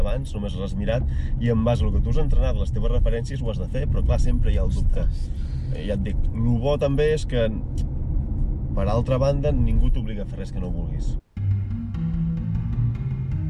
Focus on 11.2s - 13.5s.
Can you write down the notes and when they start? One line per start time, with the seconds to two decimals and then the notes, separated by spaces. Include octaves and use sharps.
11.37 G2
11.51 D4
11.70 A#3
11.94 E3
12.14 E3
12.37 A2
12.55 A#2
12.73 C#3
12.95 C2
13.11 F#2
13.31 D#3